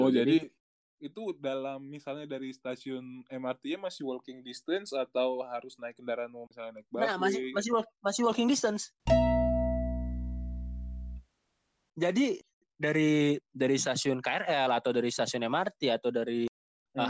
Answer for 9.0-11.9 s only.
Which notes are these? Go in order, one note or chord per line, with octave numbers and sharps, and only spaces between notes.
B1 B3 E5 A#5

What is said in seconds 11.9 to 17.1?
Jadi dari dari stasiun KRL atau dari stasiun MRT atau dari uh, Hmm.